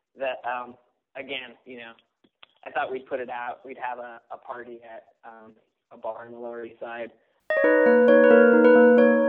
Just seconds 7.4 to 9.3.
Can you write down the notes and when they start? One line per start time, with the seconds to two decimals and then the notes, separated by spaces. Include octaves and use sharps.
7.50 D#5
7.57 C#5
7.64 D#4 B4
7.86 A#3 B4
8.08 D#4 C#5
8.24 B4
8.31 A#3 A#4
8.53 D#4
8.65 B4
8.75 A#3
8.97 D#4 C#5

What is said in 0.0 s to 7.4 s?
That um, again, you know, I thought we'd put it out. We'd have a, a party at um, a bar in the Lower East Side,